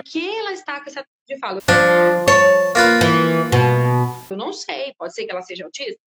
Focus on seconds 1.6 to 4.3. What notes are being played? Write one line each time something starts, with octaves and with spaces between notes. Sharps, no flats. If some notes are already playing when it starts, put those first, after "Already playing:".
F3 D4
C#5 A5
A#3 F4 B4
E3
B2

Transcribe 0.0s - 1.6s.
que ela está com essa de fala?